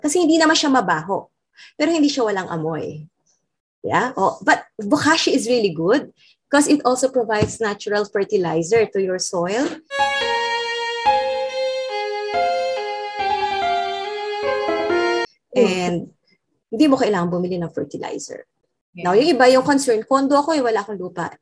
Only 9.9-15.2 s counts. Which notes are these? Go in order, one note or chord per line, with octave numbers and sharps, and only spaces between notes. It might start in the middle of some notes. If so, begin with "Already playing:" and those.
Already playing: C#5
G#5
A#4 A#5
C5 G#5
C5
G#4
C5 F5
G#4
G4 G5
G#5
G#5
G5
F5
G#4
C#5
C5
E4
E4
F4 A#4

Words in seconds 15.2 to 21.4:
and hindi mo kailangan bumili ng fertilizer. Yeah. Now, yung iba yung concern, kondo ako eh, wala akong lupa.